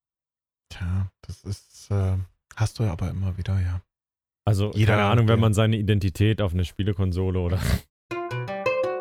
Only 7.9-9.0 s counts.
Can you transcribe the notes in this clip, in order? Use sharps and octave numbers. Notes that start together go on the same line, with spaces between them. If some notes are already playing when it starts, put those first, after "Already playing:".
F4
B2
G3
C5
F#4